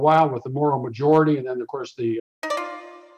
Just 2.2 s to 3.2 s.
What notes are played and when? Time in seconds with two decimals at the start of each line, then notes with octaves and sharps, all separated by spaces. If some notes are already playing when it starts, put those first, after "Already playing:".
2.43 D#4
2.50 D5
2.57 F4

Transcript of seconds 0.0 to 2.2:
while with the moral majority, and then of course the